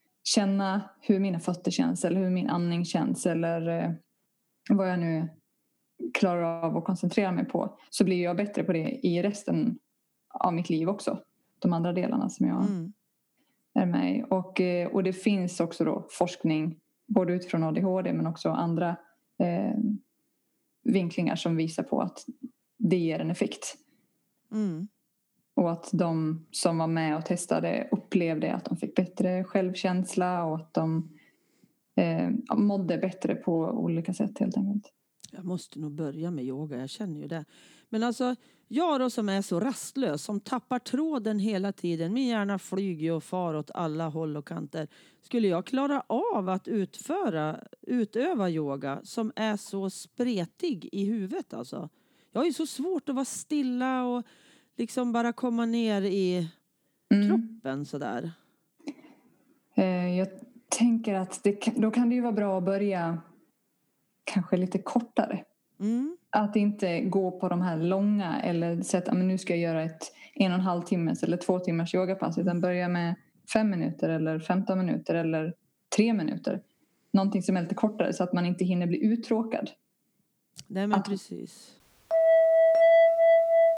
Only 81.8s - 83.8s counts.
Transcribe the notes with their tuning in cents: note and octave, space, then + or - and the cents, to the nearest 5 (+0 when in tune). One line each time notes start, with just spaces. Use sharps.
E5 -15
E5 +10